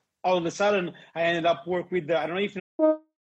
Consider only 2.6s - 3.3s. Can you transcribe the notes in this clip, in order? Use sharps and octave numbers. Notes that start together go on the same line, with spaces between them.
D#4